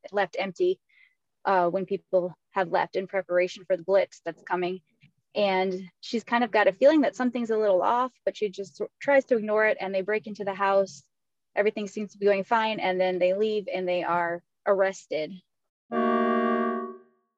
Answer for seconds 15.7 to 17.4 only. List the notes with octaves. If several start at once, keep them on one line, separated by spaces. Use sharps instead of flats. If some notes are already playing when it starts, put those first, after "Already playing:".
D#3 A3 A#3 F#4 G4